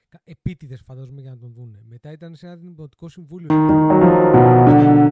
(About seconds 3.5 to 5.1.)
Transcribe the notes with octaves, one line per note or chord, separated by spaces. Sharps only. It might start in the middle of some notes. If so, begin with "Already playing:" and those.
Already playing: D#3
D#3
F#3
F3
B2
D3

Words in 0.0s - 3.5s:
Επίτηδες φαντάζομαι για να τον δούνε. Μετά ήταν σε ένα δημοτικό συμβούλιο.